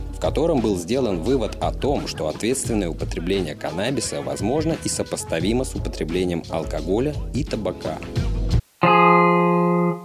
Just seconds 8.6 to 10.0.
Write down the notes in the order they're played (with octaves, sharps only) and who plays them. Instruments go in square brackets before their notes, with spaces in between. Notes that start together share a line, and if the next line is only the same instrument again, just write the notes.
[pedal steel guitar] F3 G#4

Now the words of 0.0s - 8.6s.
в котором был сделан вывод о том, что ответственное употребление каннабиса возможно и сопоставимо с употреблением алкоголя и табака.